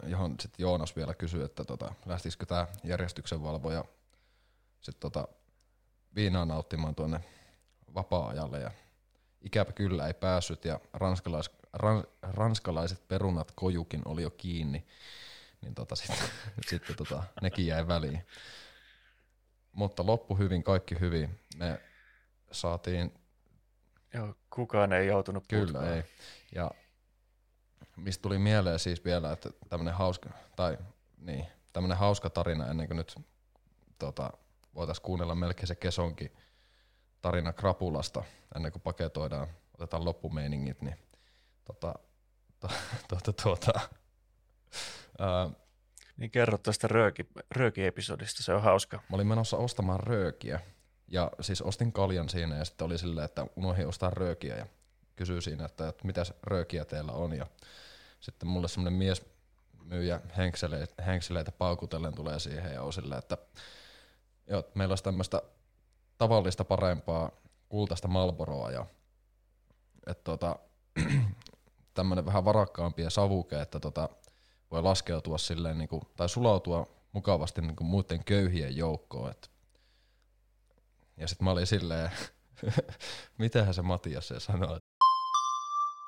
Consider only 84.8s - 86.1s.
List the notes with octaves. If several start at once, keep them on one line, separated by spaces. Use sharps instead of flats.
C6
D6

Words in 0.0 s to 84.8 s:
johon sitten Joonas vielä kysyi, että tota, lähtisikö tämä järjestyksenvalvoja sitten tota, viinaa nauttimaan tuonne vapaa-ajalle ja ikäpä kyllä ei päässyt ja ranskalais, ran, ranskalaiset perunat kojukin oli jo kiinni, niin tota, sitten sit, tota, nekin jäi väliin. Mutta loppu hyvin, kaikki hyvin. Me saatiin... Joo, kukaan ei joutunut Kyllä putkaan. ei. Ja mistä tuli mieleen siis vielä, että tämmöinen hauska, tai niin, tämmöinen hauska tarina ennen kuin nyt tota, voitaisiin kuunnella melkein se kesonkin tarina Krapulasta ennen kuin paketoidaan, otetaan loppumeiningit, niin tota, to, tuota, tuota, ää, niin kerro tästä rööki, rööki-episodista, se on hauska. Mä olin menossa ostamaan röökiä, ja siis ostin kaljan siinä, ja sitten oli silleen, että unohdin ostaa röökiä, ja kysyy siinä, että, että mitä röökiä teillä on, ja sitten mulle semmoinen mies myyjä henkseleitä, henkseleitä paukutellen tulee siihen ja on silleen, että joo, meillä olisi tämmöistä tavallista parempaa kultaista Malboroa ja että tota, tämmöinen vähän varakkaampi ja savuke, että tota, voi laskeutua silleen, niin kuin, tai sulautua mukavasti niin kuin muiden köyhien joukkoon. Et. Ja sitten mä olin silleen, mitähän se Matias se sanoi,